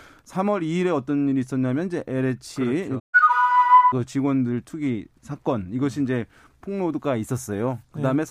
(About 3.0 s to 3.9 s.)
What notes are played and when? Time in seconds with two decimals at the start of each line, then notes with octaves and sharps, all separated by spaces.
3.14 F#6
3.21 D#6
3.29 B5